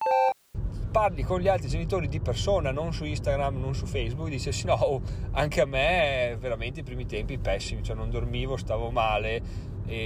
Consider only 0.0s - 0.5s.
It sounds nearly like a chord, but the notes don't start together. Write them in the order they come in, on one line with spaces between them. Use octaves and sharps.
A5 C5 G5